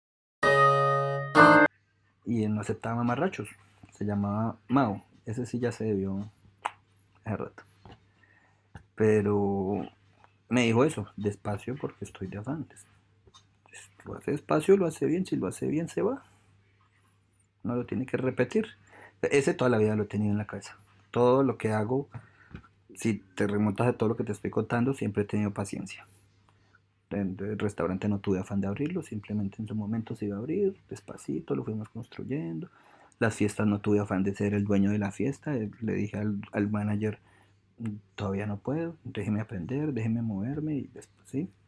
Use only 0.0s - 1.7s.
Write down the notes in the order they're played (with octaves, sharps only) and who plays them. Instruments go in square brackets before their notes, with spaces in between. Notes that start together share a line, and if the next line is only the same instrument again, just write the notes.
[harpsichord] C#3 [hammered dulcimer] D#5
[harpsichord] A1 F3 [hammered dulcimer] D#3 D4 C5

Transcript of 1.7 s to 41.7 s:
Y él no aceptaba mamarrachos. Se llamaba Mao. Ese sí ya se debió hace rato. Pero me dijo eso, despacio porque estoy de afán. Lo hace despacio, lo hace bien, si lo hace bien se va. No lo tiene que repetir. Ese toda la vida lo he tenido en la cabeza. Todo lo que hago, si te remontas a todo lo que te estoy contando, siempre he tenido paciencia. El restaurante no tuve afán de abrirlo, simplemente en su momento se iba a abrir, despacito, lo fuimos construyendo. Las fiestas no tuve afán de ser el dueño de la fiesta, le dije al, al manager, todavía no puedo, déjeme aprender, déjeme moverme y después, sí.